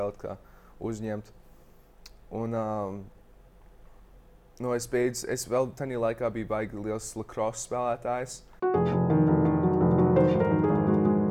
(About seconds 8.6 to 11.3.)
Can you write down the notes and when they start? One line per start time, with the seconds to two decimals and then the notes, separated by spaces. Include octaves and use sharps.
8.62 F#4
8.74 F1 G#4
8.92 F1
9.10 D#3
9.28 F1
9.45 D#3
9.63 F#3
9.80 F1
9.98 F#3
10.16 D#3 C5
10.34 G#1
10.40 A#4
10.51 D#3
10.64 G#4
10.69 G#1
10.87 G#3 F#4
11.05 G#3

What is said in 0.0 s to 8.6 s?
celt, kā uzņemt. Un, um, no es beidzu, es vēl tajā laikā biju baigi liels lacrosse spēlētājs.